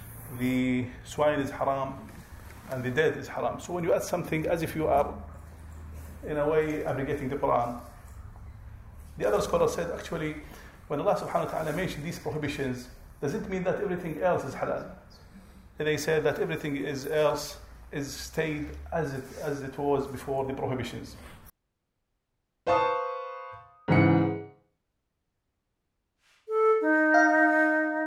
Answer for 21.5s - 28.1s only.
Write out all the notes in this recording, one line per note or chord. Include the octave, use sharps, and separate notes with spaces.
B4 C5 F5 A5 C#6 D#6
G#2 C#3 E3 G#4 F#5 C#7
A4
D#4
F5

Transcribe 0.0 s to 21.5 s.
the swine is haram, and the dead is haram. So when you add something as if you are in a way abrogating the Quran, the other scholar said actually, when Allah subhanahu wa ta'ala mentioned these prohibitions, does it mean that everything else is halal? And they said that everything is else is stayed as it, as it was before the prohibitions.